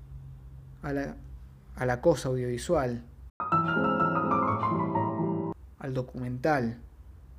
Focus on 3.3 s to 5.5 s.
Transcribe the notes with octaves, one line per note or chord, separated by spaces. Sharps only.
D#6
E3 E6
F6
G#3 C4
E6
E3 E6
D#6
G#3 C4
D6
C6
A2 C#6
C6
E3 G3
B5
A2 A#5
E3 G3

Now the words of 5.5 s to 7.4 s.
al documental.